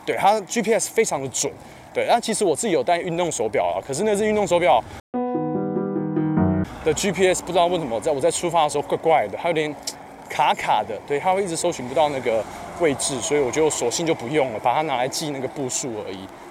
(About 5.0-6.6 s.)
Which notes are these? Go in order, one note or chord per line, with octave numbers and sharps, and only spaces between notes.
B3
D#3
G3
G3
D#3
D#3
F#2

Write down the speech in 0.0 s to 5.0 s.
对它 GPS 非常的准。对，那其实我自己有带运动手表啊，可是那只运动手表